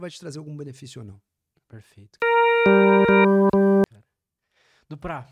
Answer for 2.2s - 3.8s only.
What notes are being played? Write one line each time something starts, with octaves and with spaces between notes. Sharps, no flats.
A#4
G3
G3
G3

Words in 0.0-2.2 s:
vai te trazer algum benefício ou não. Perfeito,